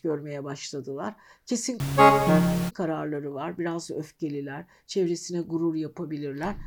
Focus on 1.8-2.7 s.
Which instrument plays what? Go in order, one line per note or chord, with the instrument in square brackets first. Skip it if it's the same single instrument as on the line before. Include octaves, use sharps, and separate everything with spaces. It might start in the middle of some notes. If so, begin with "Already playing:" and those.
Already playing: [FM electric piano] C#3
[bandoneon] G#3 C#4 G#4 C#5
[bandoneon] D#3 [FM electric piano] F3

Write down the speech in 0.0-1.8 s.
görmeye başladılar. Kesin